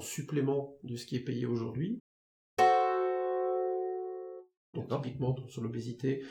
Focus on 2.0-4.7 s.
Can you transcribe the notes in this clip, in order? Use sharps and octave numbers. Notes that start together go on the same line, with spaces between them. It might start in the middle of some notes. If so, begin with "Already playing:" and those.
F#4 A4 C5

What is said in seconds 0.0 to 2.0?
en supplément de ce qui est payé aujourd'hui.